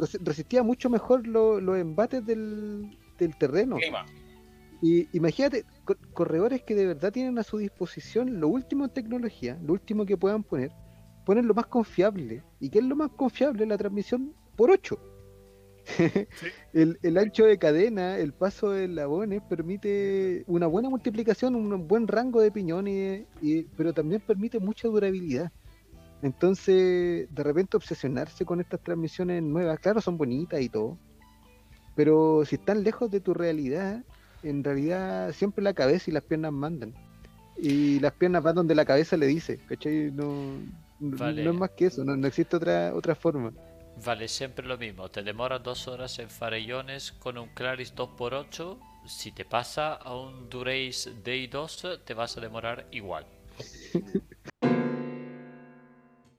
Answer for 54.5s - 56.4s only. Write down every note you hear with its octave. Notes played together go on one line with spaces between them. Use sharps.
B2 D3 F3 A#3 B3 D4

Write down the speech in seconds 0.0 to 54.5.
resistía mucho mejor los embates del, terreno. Y imagínate, corredores que de verdad tienen a su disposición lo último en tecnología, lo último que puedan poner, ponen lo más confiable. ¿Y qué es lo más confiable? La transmisión por 8. el, ancho de cadena, el paso de labones permite una buena multiplicación, un buen rango de piñones, y, pero también permite mucha durabilidad. Entonces, de repente obsesionarse con estas transmisiones nuevas, claro, son bonitas y todo, pero si están lejos de tu realidad, en realidad siempre la cabeza y las piernas mandan. Y las piernas van donde la cabeza le dice, ¿cachai? No, no es más que eso, no, existe otra, otra forma. Vale siempre lo mismo, te demoras dos horas en farellones con un Claris 2x8, si te pasa a un Durace Day2 te vas a demorar igual.